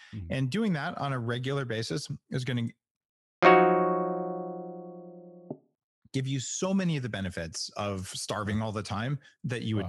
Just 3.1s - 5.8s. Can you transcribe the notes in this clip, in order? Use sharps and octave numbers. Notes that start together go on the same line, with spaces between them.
F3 F#3 D#4 F#4 C#5